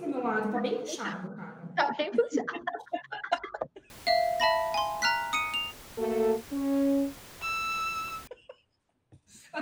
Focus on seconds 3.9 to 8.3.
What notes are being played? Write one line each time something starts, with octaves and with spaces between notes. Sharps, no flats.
E5 F5
E5 A5 B5 A#6
G#5 C6
A#5 F6 F#6 B6
D#6 C#7 D#7
F7
A3 A#3 F#4 A4
C#4
E6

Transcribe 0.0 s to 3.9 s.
pro meu lado, tá bem puxado, cara. Tá bem puxado.